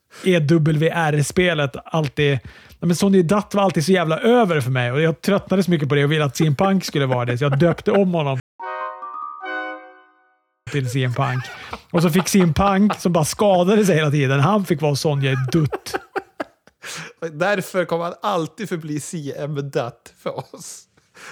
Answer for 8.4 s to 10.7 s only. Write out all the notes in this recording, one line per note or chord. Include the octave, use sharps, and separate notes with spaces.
F#4 C5 D#5 A#5
C6
D6
D#6
D6
D#4 F#4 C5 F#5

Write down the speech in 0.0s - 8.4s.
EWR-spelet alltid... Men Sonny Dutt var alltid så jävla över för mig och jag tröttnade så mycket på det och ville att CM Punk skulle vara det, så jag döpte om honom